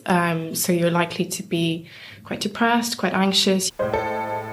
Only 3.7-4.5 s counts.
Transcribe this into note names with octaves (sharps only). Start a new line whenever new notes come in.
A2 G#3 C5
A4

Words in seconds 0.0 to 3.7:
Um, so you're likely to be quite depressed, quite anxious.